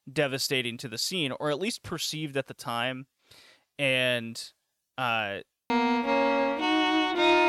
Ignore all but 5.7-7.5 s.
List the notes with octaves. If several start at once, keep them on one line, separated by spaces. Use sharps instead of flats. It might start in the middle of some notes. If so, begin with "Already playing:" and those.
Already playing: A#3 B3
A#3 C#4
D#4 F#4
D#4 F4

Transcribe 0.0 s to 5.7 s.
devastating to the scene, or at least perceived at the time, and uh,